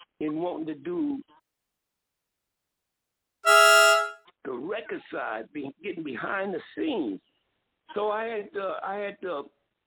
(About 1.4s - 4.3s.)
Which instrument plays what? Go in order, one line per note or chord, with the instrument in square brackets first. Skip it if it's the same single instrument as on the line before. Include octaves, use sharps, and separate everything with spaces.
[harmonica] G#4 E5 F6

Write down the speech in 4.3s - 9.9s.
the record side, being getting behind the scenes. So I had uh, I had uh,